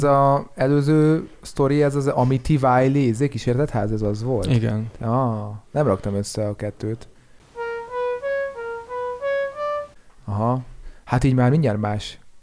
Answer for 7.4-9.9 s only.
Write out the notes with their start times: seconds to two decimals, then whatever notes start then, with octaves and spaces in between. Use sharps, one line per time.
7.57 A#4
7.90 B4
8.22 C#5
8.55 A#4
8.89 B4
9.22 C#5
9.54 D5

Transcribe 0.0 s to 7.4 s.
ez a előző sztori, ez az Amity Wiley, zé kísértett ház, ez az volt? Igen. Ah, nem raktam össze a kettőt.